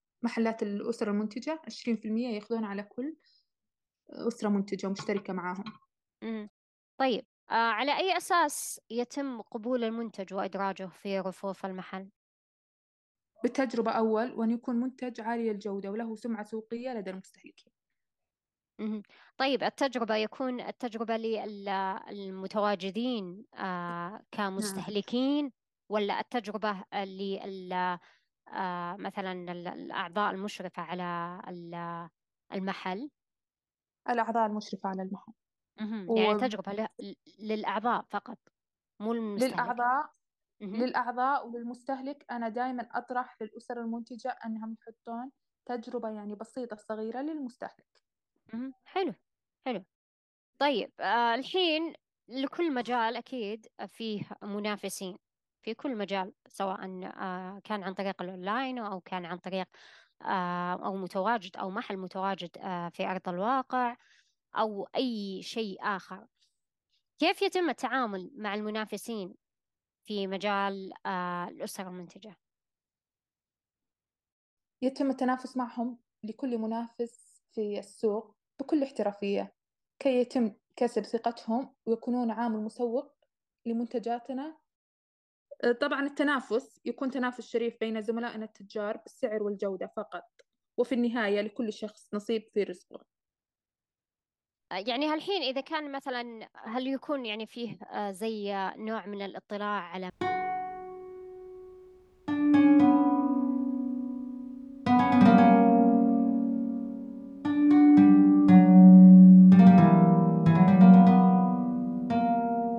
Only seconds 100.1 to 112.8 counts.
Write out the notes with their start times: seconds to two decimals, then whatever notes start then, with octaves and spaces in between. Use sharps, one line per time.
100.21 F#4
102.28 D4
102.54 C#4
102.79 B3
104.86 B3
104.99 C#4
105.12 B3
105.21 G3 A#3
105.38 C#4
107.45 D4
107.70 F#4
107.97 G3
108.48 F#3
109.52 G3
109.59 A#3
109.67 G3
109.78 E3
110.46 E3
110.55 F#3
110.68 G3
110.81 A#3
110.93 B3
111.06 B3
112.10 A#3